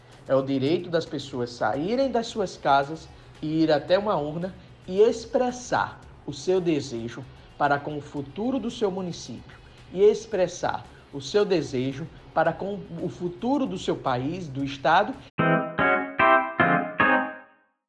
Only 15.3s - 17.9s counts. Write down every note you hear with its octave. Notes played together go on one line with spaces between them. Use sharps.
E3 G#3 C4
G#3 C#4 F#4
C4 E4 G4 C5
D3 F3 G#3 C4 F4
G#3 C4 D#4 G#4 C#5